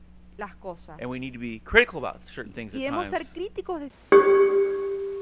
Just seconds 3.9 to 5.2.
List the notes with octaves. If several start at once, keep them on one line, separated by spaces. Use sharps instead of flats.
G4